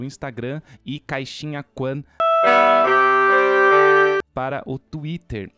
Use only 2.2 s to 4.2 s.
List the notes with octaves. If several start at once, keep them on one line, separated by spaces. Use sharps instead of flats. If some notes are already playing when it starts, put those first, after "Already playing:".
Already playing: E5
E3 G3 B3
C3 G4
G3 C4
D3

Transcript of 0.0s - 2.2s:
o Instagram e Caixinha Quan